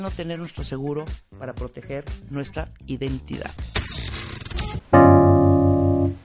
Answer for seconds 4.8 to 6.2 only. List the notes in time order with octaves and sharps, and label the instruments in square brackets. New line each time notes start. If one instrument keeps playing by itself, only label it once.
[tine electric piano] G1 F#2 C#4 F4 D5 D#5